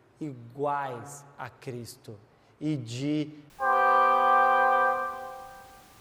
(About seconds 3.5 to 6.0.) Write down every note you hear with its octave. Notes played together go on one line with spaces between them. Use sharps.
B3 G4 C5 G5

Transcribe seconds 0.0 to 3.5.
iguais a Cristo e de